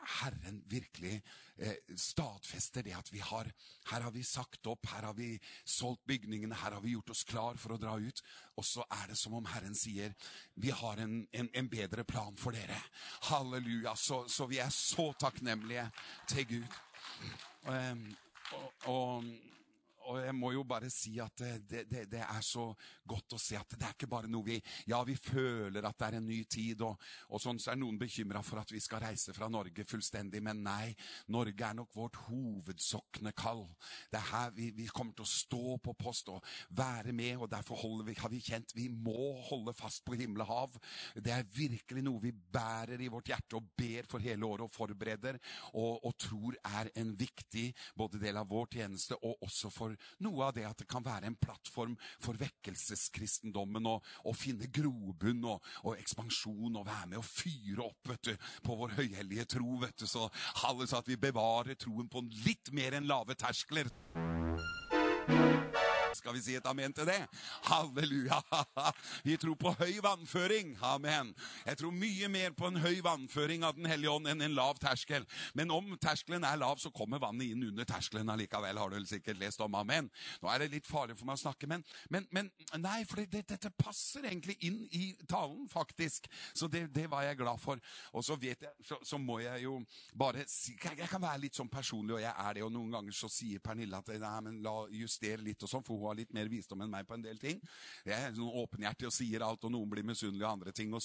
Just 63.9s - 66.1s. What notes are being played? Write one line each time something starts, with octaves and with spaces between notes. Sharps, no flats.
E2
F6
D#4 F4 A4 B4 A5
D#3 B3 C#4 E4 A#4 B4
A#4 C#5 D5 E5 F#5 A5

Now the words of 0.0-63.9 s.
Herren virkelig eh, stadfester det at vi har Her har vi sagt opp, her har vi solgt bygningene, her har vi gjort oss klar for å dra ut. Og så er det som om Herren sier vi har en, en, en bedre plan for dere. Halleluja. Så, så, vi er så takknemlige til Gud. Um, og, og og jeg må jo bare si at det, det, det, er så godt å se at det er ikke bare noe vi Ja, vi føler at det er en ny tid, og, og sånn så er noen bekymra for at vi skal reise fra Norge fullstendig. Men nei, Norge er nok vårt hovedsoknekall. Det er her vi, vi, kommer til å stå på post og være med, og derfor vi, har vi kjent vi må holde fast på himmel og hav. Det er virkelig noe vi bærer i vårt hjerte og ber for hele året og forbereder og, og tror er en viktig både del av vår tjeneste og også for noe av det at det kan være en plattform for vekkelseskristendommen og, og finne grobunn og, og, ekspansjon og være med og fyre opp vet du, på vår høyhellige tro. vet du, Så så at vi bevarer troen på litt mer enn lave terskler.